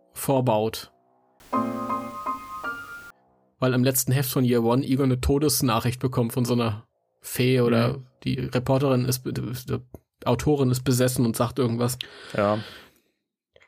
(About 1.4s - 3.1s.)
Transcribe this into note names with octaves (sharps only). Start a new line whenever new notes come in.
A#2 A3 C4 C6 D#6
C6 D#6
C6 D#6
D6 F6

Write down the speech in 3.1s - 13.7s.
Weil im letzten Heft von Year One Igor eine Todesnachricht bekommt von so einer Fee oder hm. die Reporterin ist, die Autorin ist besessen und sagt irgendwas. Ja.